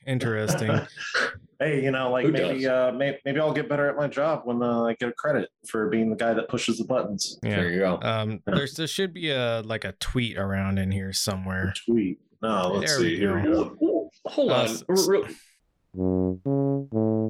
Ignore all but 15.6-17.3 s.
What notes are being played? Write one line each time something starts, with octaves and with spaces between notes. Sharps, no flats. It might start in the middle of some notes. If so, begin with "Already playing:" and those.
F#2
C#3
A2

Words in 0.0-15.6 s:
Interesting. Hey, you know, like Who maybe does? uh may, maybe I'll get better at my job when uh, I get a credit for being the guy that pushes the buttons. Yeah. There you go. Um, there's there should be a like a tweet around in here somewhere. Tweet. No, let's There see. we Here we go. go. Hold Uh, on. s- Real-